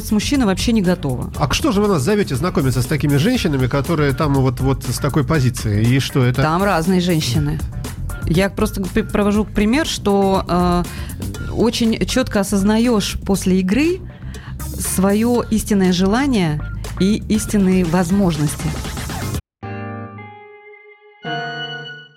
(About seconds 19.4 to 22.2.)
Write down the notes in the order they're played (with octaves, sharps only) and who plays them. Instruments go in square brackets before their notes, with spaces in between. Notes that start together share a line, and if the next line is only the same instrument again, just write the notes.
[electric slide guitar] G#2 A#3 D4 [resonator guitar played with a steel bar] G4
[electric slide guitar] G#4
[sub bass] D3 [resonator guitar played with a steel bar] D#3 A#3 B3 [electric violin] F#6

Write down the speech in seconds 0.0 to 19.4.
с мужчиной вообще не готова. А что же вы нас зовете знакомиться с такими женщинами, которые там вот, вот с такой позицией? И что это? Там разные женщины. Я просто провожу пример, что э, очень четко осознаешь после игры свое истинное желание и истинные возможности.